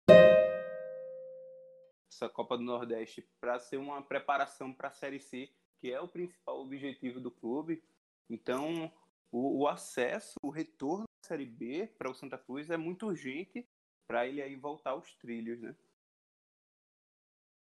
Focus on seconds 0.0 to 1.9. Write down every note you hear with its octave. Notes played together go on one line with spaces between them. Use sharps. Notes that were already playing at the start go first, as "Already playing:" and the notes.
C5 D#5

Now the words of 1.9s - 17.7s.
essa Copa do Nordeste, para ser uma preparação para a Série C, que é o principal objetivo do clube. Então, o, o acesso, o retorno à Série B para o Santa Cruz é muito urgente para ele aí voltar aos trilhos, né?